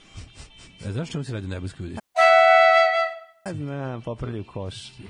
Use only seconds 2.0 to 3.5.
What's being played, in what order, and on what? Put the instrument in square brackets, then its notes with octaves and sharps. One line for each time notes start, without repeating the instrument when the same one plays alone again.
[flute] E5 [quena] F#5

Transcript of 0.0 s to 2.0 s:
You. E, znaš čemu se radi u nebeskoj ulici?